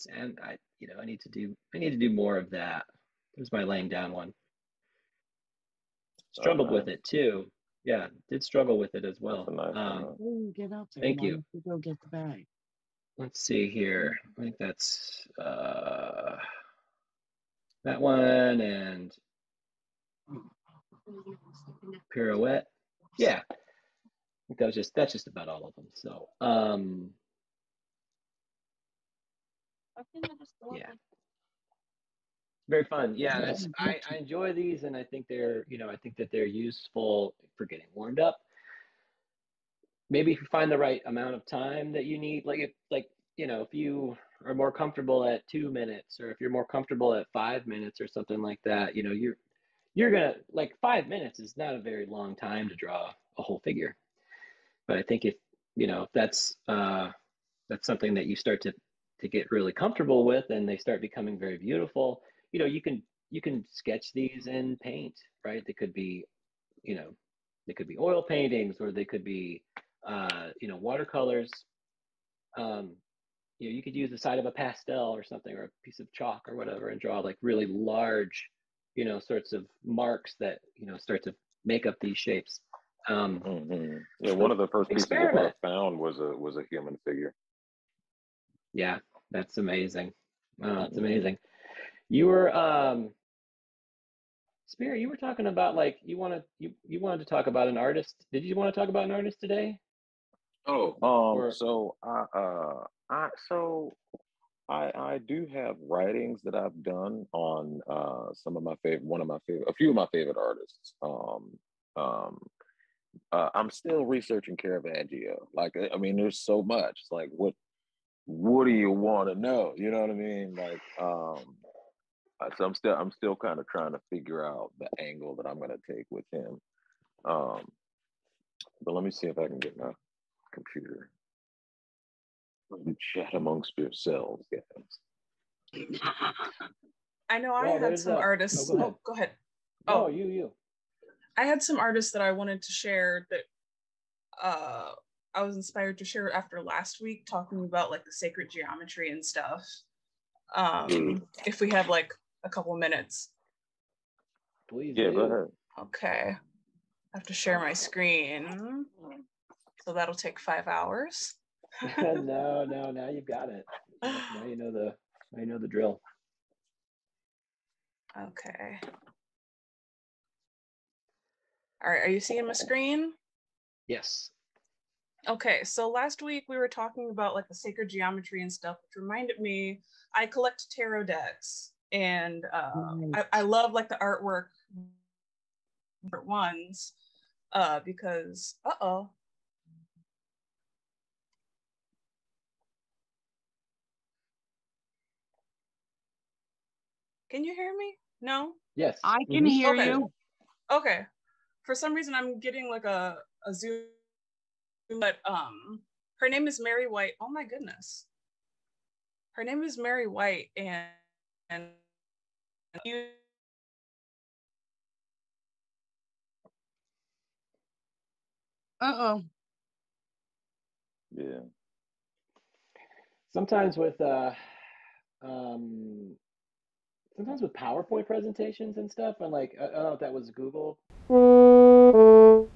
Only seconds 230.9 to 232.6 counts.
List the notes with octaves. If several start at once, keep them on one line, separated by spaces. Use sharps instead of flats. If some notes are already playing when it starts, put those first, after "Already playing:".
B3
A3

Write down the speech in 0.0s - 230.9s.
and I, you know, I need to do I need to do more of that. There's my laying down one. Struggled with it too. Yeah, did struggle with it as well. Nice Um. Ooh, get out there. Thank Why you. you Go get the bag. Let's see here. I think that's uh, that one and pirouette. Yeah, I think that was just that's just about all of them. So, um, yeah, very fun. Yeah, that's, I I enjoy these, and I think they're you know I think that they're useful for getting warmed up. Maybe if you find the right amount of time that you need, like if like you know if you are more comfortable at two minutes, or if you're more comfortable at five minutes, or something like that, you know you're you're gonna like five minutes is not a very long time to draw a whole figure. But I think if you know if that's uh, that's something that you start to to get really comfortable with, and they start becoming very beautiful, you know, you can you can sketch these in paint, right? They could be, you know, they could be oil paintings or they could be, uh, you know, watercolors. Um, you know, you could use the side of a pastel or something or a piece of chalk or whatever and draw like really large, you know, sorts of marks that, you know, start to make up these shapes. Um, mm-hmm. Yeah, one of the first pieces I found was a was a human figure. Yeah, that's amazing. Oh, that's mm-hmm. amazing. You were um Spirit, you were talking about like you wanted you you wanted to talk about an artist. Did you want to talk about an artist today? Oh, um, so I uh I so I I do have writings that I've done on uh some of my favorite one of my favorite a few of my favorite artists. Um um uh, I'm still researching Caravaggio. Like I mean, there's so much. It's Like what what do you want to know? You know what I mean? Like um so I'm still I'm still kind of trying to figure out the angle that I'm gonna take with him. Um, but let me see if I can get my computer. Chat amongst yourselves, guys. I know I had some a, artists. Oh, go ahead. Oh, go ahead. Oh, you, you. I had some artists that I wanted to share that uh, I was inspired to share after last week, talking about like the sacred geometry and stuff. Um, mm. If we have like a couple minutes. Please. Yeah, do. go ahead. Okay. I have to share my screen. So that'll take five hours. no, no, now you've got it. Now you know the now you know the drill. Okay. All right, are you seeing my screen? Yes. Okay, so last week we were talking about like the sacred geometry and stuff, which reminded me I collect tarot decks and uh, I, I, love like the artwork ones uh, because uh oh. Can you hear me? No. Yes, I can mm-hmm. hear okay. you. Okay. For some reason, I'm getting like a a zoom, but um, her name is Mary White. Oh my goodness. Her name is Mary White, and and you uh-oh yeah sometimes with uh um sometimes with powerpoint presentations and stuff and like i don't know if that was google